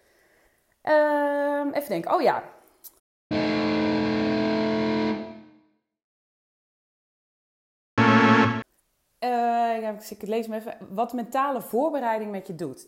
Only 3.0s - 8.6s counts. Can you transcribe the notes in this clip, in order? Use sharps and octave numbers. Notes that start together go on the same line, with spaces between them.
A3 D#4
A#2 A3 C#4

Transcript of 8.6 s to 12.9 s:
Uh, ik lees me even. Wat mentale voorbereiding met je doet.